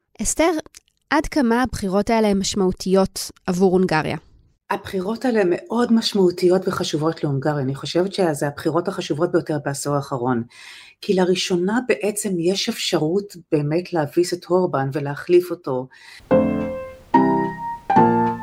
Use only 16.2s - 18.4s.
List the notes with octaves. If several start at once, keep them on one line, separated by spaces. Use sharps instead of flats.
F2 D3 A3 C5
C3 E3 G3 A#5
G5
A#2 F3 A#3 A5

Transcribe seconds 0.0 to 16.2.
אסתר, עד כמה הבחירות האלה הן משמעותיות עבור הונגריה? הבחירות האלה מאוד משמעותיות וחשובות להונגריה, אני חושבת שזה הבחירות החשובות ביותר בעשור האחרון. כי לראשונה בעצם יש אפשרות באמת להביס את הורבן ולהחליף אותו.